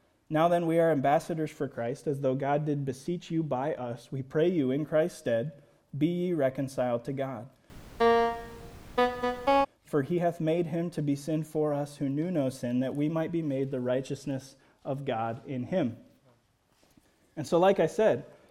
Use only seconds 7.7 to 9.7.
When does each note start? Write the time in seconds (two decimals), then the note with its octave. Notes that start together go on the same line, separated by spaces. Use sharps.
8.00 A#3
8.98 B3
9.23 B3
9.47 C#4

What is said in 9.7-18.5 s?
For he hath made him to be sin for us who knew no sin, that we might be made the righteousness of God in him. And so, like I said,